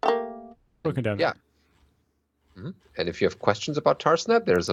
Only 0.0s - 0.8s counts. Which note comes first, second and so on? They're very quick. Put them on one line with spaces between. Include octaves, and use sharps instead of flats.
A3 G4 A#3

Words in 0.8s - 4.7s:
broken down. Yeah. Mm-hmm. And if you have questions about Tarsnap, there's a